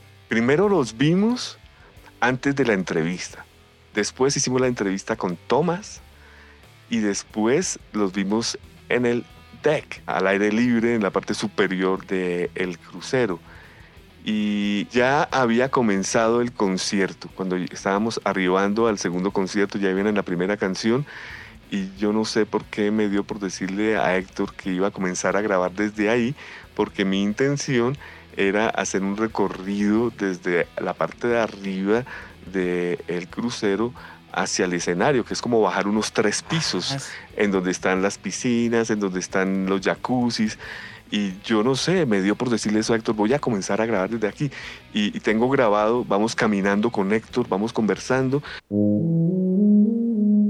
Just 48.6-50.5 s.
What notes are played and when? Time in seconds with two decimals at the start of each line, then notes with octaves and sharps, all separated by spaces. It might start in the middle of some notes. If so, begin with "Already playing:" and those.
48.71 G#2
49.00 E3
49.28 F#3
49.57 G#3
49.85 A#3
50.14 G#3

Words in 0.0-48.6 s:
primero los vimos antes de la entrevista, después hicimos la entrevista con Thomas y después los vimos en el deck, al aire libre en la parte superior del crucero y ya había comenzado el concierto. Cuando estábamos arribando al segundo concierto, ya viene la primera canción y yo no sé por qué me dio por decirle a Héctor que iba a comenzar a grabar desde ahí, porque mi intención era hacer un recorrido desde la parte de arriba del crucero hacia el escenario, que es como bajar unos tres pisos, en donde están las piscinas, en donde están los jacuzzis. Y yo no sé, me dio por decirle eso a Héctor, voy a comenzar a grabar desde aquí. Y, tengo grabado, vamos caminando con Héctor, vamos conversando